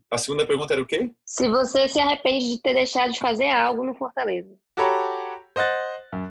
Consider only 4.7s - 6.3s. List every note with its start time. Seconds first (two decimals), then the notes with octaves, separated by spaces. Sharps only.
4.77 F#4 G4 A4 C#5 A#5 B5
5.56 C5 D#5 F#5 F#6 A6
6.12 F#2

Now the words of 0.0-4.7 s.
A segunda pergunta era o quê? Se você se arrepende de ter deixado de fazer algo no Fortaleza.